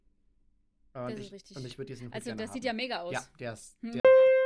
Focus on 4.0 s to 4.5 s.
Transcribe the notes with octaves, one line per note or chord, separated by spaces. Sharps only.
C5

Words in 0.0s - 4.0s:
Und das ist ich, richtig. Und ich würde diesen Hut Also, das sieht ja mega aus. Ja, der ist, der hm.